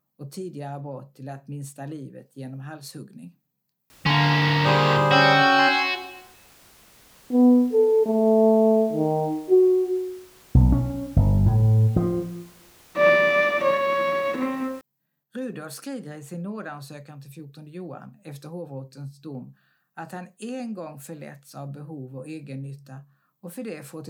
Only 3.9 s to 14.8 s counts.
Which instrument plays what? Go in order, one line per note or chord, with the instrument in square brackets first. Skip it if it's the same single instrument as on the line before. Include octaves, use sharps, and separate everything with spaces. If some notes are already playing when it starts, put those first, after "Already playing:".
[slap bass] D3 [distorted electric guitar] A#3 C#4
[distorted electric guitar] A#2 D#3 [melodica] G3 G#4 C5
[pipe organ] C#4 G5 E6 [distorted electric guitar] F#4
[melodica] G#5 C6
[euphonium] B3
A4
A3
D#3
F#4
[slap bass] B1
C#4
G1
A2
F3
[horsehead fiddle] D5
C#5
C4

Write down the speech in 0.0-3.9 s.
och tidigare brott till att minsta livet genom halshuggning.